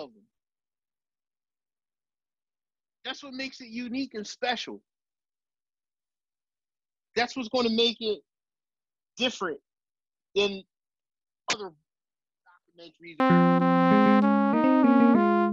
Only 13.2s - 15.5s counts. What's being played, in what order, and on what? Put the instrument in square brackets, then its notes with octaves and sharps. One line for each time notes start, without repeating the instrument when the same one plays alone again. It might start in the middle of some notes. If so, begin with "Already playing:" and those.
Already playing: [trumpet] C4
[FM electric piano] F3
[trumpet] C4
[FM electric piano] G#3
G#3
[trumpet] C#4
[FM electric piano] A#3 [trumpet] D#4
[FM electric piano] C4
[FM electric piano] A#3 [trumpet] C#4
[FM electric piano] A#3
[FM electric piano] G#3 [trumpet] F4